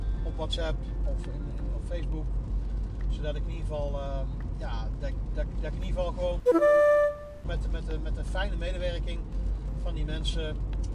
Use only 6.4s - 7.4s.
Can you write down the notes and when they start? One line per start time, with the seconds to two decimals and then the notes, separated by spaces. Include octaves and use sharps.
6.46 B4
6.53 E4
6.60 D5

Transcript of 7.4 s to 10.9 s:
met, met, met een fijne medewerking van die mensen,